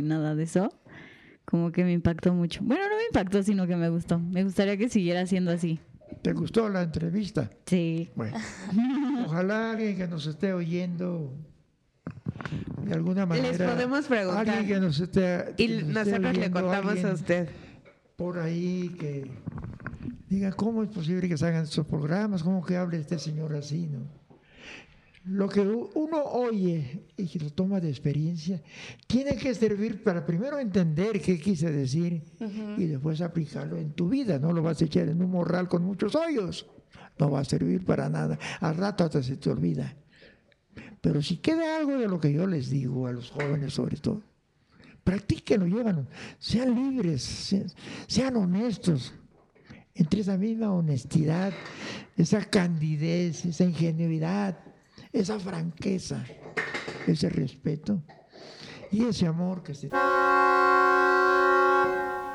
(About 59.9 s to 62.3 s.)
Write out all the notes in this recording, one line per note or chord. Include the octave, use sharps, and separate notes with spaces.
C#4 F#4 C5